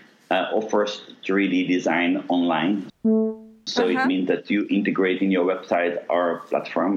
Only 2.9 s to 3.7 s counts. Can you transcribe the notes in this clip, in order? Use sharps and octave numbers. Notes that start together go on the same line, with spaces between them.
A3